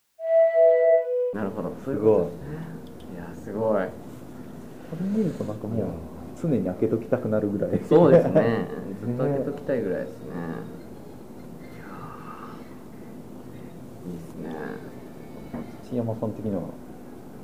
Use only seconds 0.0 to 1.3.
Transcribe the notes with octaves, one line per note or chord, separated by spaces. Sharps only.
E5
B4
B4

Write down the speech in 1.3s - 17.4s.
なるほど。すごいすごい。これ見るとなんかもう常に開けときたくなるぐらい。そうですね。ずっと開けときたいぐらいですね。いいいですね。土山さん的には